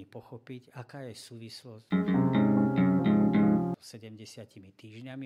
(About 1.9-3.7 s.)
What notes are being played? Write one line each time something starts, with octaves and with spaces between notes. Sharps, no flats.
F#2 G#3
F#2
C3
G#2 C#4
C#4
F#2 C3
F3
G#2
C#4
G#2
F3